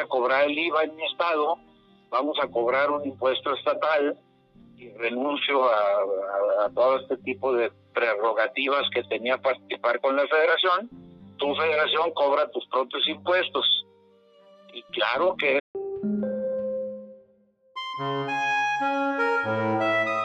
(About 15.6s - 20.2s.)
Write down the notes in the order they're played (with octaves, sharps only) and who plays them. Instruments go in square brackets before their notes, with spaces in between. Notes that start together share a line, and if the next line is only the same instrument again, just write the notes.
[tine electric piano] G4
G#3
C5
[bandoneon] C6
C#3
G#5
C#4
A#4
A2
E5
D#6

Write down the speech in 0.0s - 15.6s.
a cobrar el IVA en mi Estado, vamos a cobrar un impuesto estatal y renuncio a, a todo este tipo de prerrogativas que tenía participar con la federación, tu federación cobra tus propios impuestos. Y claro que